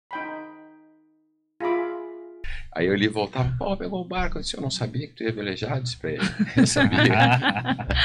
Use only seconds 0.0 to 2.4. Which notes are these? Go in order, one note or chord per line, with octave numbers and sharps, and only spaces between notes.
D#4 G5 B5
F4 G#4 E5 B5 D6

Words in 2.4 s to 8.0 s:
Aí eu ali voltava, pô, pegou o barco. Eu disse, eu não sabia que tu ia velejar, eu disse pra ele. Eu sabia.